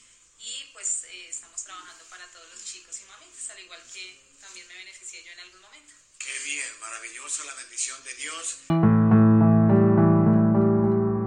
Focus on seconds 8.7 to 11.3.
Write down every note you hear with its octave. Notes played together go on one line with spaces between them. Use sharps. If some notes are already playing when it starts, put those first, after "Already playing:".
Already playing: E3
A2
A2
E3
G3
E3
A2
G3
G3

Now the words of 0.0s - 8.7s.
y pues eh, estamos trabajando para todos los chicos y mamitas, al igual que también me beneficié yo en algún momento. Qué bien, maravillosa la bendición de Dios.